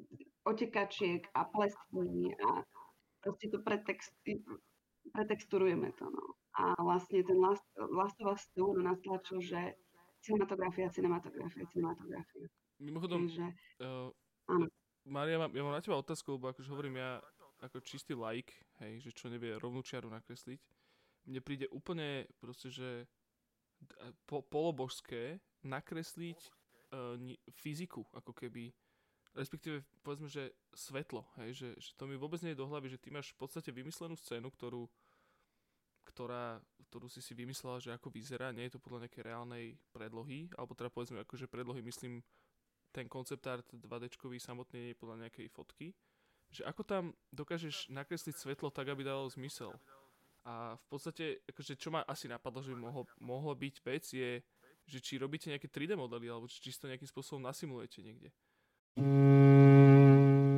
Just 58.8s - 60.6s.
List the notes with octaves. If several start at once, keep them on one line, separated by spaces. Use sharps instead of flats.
C#3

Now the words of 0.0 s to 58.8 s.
otekačiek a plestní a proste to pretext, pretexturujeme to. No. A vlastne ten Last, Last of Us 2 nás tlačil, že cinematografia, cinematografia, cinematografia. Mimochodom, Takže uh, Áno. Maria, mám, ja mám na teba otázku, lebo akože hovorím ja ako čistý like, hej, že čo nevie rovnú čiaru nakresliť. Mne príde úplne proste, že d- po, polobožské nakresliť uh, ni, fyziku, ako keby respektíve povedzme, že svetlo, hej, že, že to mi vôbec nie je do hlavy, že ty máš v podstate vymyslenú scénu, ktorú, ktorá, ktorú si si vymyslela, že ako vyzerá, nie je to podľa nejakej reálnej predlohy, alebo teda povedzme akože predlohy myslím ten concept art 2D samotne nie je podľa nejakej fotky, že ako tam dokážeš nakresliť svetlo tak, aby dalo zmysel. A v podstate, akože čo ma asi napadlo, že by mohlo, mohlo byť vec je, že či robíte nejaké 3D modely, alebo či čisto nejakým spôsobom nasimulujete niekde.